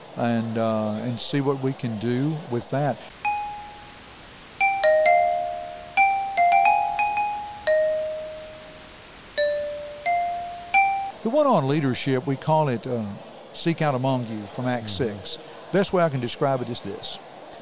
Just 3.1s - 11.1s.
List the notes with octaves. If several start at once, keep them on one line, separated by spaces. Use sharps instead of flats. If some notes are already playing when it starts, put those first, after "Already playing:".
G#5
G5
D#5
F5
G5
F5
G5
G#5
G#5
G#5
D#5
D5
F5
G5